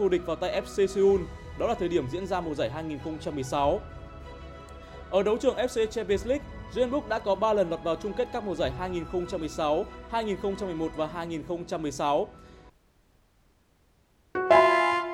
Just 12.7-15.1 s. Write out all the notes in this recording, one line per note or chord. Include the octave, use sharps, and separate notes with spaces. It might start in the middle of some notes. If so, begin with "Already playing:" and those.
F#4
F4 E5 G#5 B5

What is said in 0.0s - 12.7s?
vô địch vào tay FC Seoul, đó là thời điểm diễn ra mùa giải 2016. Ở đấu trường FC Champions League, Jeonbuk đã có 3 lần lọt vào chung kết các mùa giải 2016, 2011 và 2016.